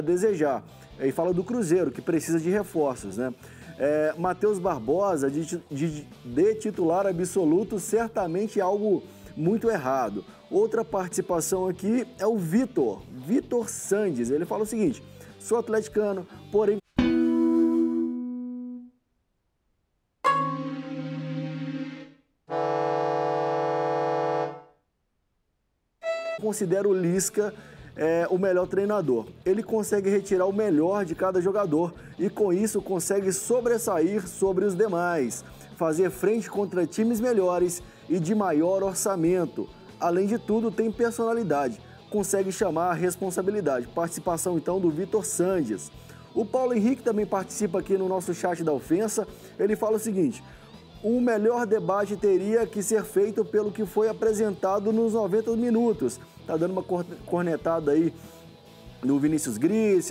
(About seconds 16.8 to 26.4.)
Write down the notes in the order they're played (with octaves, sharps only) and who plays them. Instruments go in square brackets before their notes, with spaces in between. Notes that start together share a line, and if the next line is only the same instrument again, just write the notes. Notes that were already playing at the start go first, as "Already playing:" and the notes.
[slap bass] B3 [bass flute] E4
[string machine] D#3 C4 C#4 [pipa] C5 C#5
[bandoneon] D3 E3
[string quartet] E5